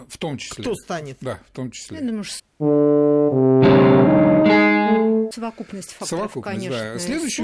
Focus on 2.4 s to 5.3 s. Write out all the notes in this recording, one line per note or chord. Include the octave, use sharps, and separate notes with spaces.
D3
C3
D3 F#3 G#3
D#4
G#3 G#4
A3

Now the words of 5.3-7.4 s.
совокупность факторов, совокупность, конечно. Да. Следующий